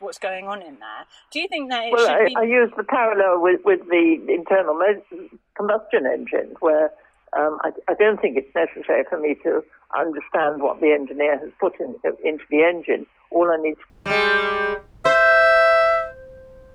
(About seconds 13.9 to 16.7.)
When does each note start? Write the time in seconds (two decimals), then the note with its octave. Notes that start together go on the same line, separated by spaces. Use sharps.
14.06 G3 G#3
15.05 C5 E5